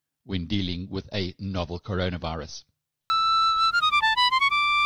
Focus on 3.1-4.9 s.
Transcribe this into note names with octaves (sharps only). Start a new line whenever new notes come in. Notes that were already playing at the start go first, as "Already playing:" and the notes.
Already playing: E6
F6
D#6
D6
A5
B5
C6
C#6
D6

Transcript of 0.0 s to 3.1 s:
when dealing with a novel coronavirus.